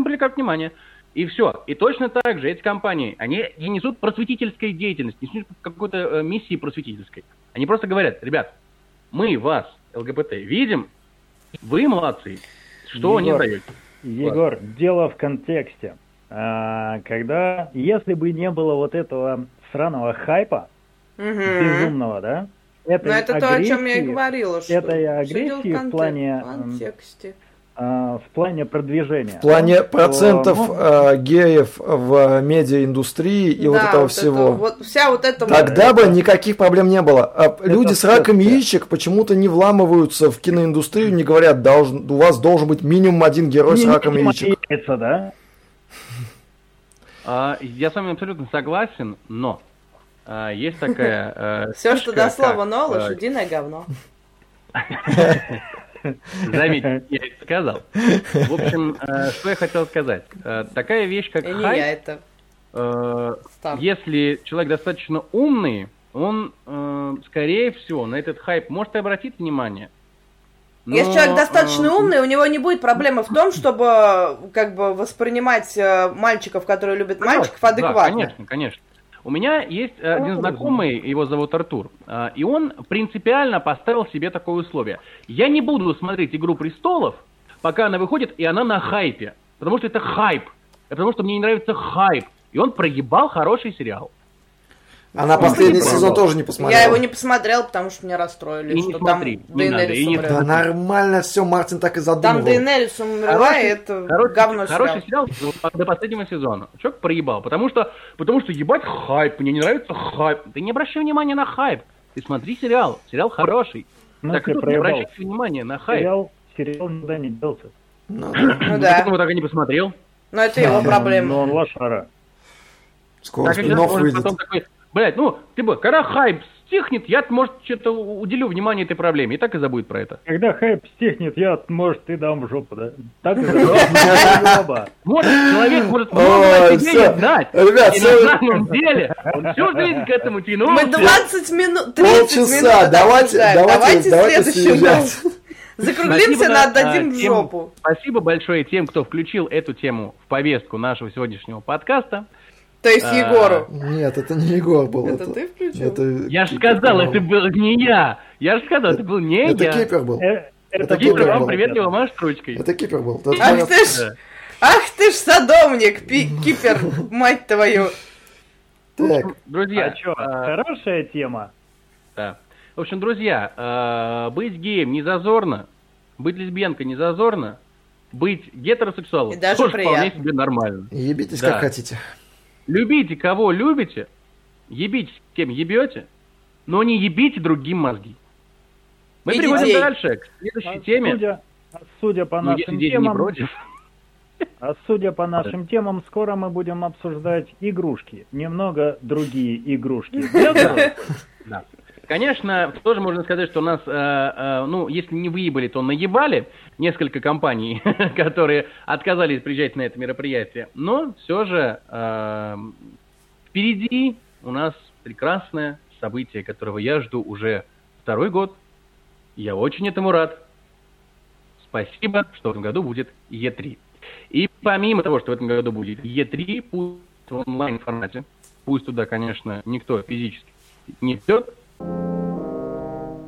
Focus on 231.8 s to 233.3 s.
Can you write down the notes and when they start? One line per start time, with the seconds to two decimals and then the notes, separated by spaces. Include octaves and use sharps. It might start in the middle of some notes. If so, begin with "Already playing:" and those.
Already playing: F2 D3 F3 G#3 C4
232.33 C2 C3 D#3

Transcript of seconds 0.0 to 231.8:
привлекать внимание. И все. И точно так же эти компании, они не несут просветительской деятельности, не несут какой-то э, миссии просветительской. Они просто говорят, ребят, мы вас, ЛГБТ, видим, вы молодцы. Что Егор, даете? Егор, дело в контексте. А, когда, если бы не было вот этого сраного хайпа, Мгм. безумного, да? Этой Ну, это то, о чем я и агрессии, говорила. Что этой агрессии в конте- плане, в контексте. а, в плане продвижения. В плане то, процентов ну, э, геев в медиаиндустрии и вот Да, этого вот всего. это вот вся вот эта вот- Тогда бы никаких проблем не было. А люди с раком всё. яичек почему-то не вламываются в киноиндустрию, не говорят, должен, у вас должен быть минимум один герой с не раком яичек. меняется, да? А, я с вами абсолютно согласен, но а, есть такая... э, Все, что до слова «но», э, лошадиное говно. Заметьте, я это сказал. В общем, э, что я хотел сказать. Такая вещь, как хайп, я это если человек достаточно умный, он, скорее всего, на этот хайп может и обратить внимание. Но, Если человек достаточно э, умный, у него не будет проблемы в том, чтобы как бы воспринимать э, мальчиков, которые любят мальчиков, Да, адекватно. конечно, конечно. У меня есть э, один знакомый, его зовут Артур, э, и он принципиально поставил себе такое условие. Я не буду смотреть «Игру престолов», пока она выходит, и она на хайпе. Потому что это хайп. Это потому что мне не нравится хайп. И он прогибал хороший сериал. А на Он последний не сезон тоже не посмотрел. Я его не посмотрел, потому что меня расстроили, И не что смотри, там не надо, Дейнерис и не умрет. Да нормально все, Мартин так и Там задумывал. Дейнерис умерла, и это Хороший, говно хороший сериал. сериал до последнего сезона. Человек проебал, потому что, потому что ебать хайп, мне не нравится хайп. Ты не обращай внимания на хайп. Ты смотри сериал, сериал хороший. Ну, так тут не проебал. обращайте внимания на хайп. Сериал, сериал никуда не делся. Ну да. Ну Ну, да, почему так и не посмотрел? но это его Но проблема. он лошара. Скоро Так и сейчас выйдет. потом такой, блядь, ну, ты бы, когда хайп стихнет, я, может, что-то уделю внимание этой проблеме, и так и забудет про это. Когда хайп стихнет, я, может, ты дам в жопу, да? Так и заебало. Может, человек может много о себе не знать. Ребят, и на самом деле, он всю жизнь к этому тянул. Мы 20 минут, 30 Полчаса, минут давайте, давайте, Давайте съезжать. Закруглимся, Спасибо, отдадим а, в тем- жопу. Спасибо большое тем, кто включил эту тему в повестку нашего сегодняшнего подкаста. То есть А, Егору. Нет, это не Егор был. Это ты включил? это Я же сказал, это был не я. Я же сказал, это был не Это я. Кипер был. Э, Это Кипер вам приветливо машет ручкой. Это Кипер был. Тот Ах ты ж, ах ты ж садомник, пи- кипер, мать твою. Так, Друзья, А что, а, хорошая тема. Да. В общем, друзья, э, быть геем не зазорно, быть лесбиянкой не зазорно, быть гетеросексуалом И даже тоже приятно. вполне себе нормально. ебитесь Да. как хотите. Любите кого любите, ебите с кем ебете, но не ебите другим мозги. Мы И переходим детей. дальше к следующей А теме. Судя, а судя по Ну, если нашим темам, против. а судя по нашим темам, скоро мы будем обсуждать игрушки. Немного другие игрушки. Да. Конечно, тоже можно сказать, что у нас, э, э, ну, если не выебали, то наебали несколько компаний, которые отказались приезжать на это мероприятие. Но все же э, впереди у нас прекрасное событие, которого я жду уже второй год. Я очень этому рад. Спасибо, что в этом году будет Е3. И помимо того, что в этом году будет Е3 будет в онлайн формате, Пусть туда, конечно, никто физически не идет,